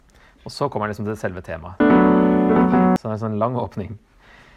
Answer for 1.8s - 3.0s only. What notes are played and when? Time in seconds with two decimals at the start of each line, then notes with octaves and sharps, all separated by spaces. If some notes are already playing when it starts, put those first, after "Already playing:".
Already playing: A3 B3 D4
1.90 F#3 B3
2.49 A3
2.56 F#3 B3
2.72 F#3 B3